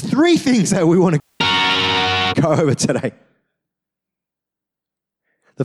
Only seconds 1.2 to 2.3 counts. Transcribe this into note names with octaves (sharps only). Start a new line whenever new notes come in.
F#4 A#4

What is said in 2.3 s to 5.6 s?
to go over today. The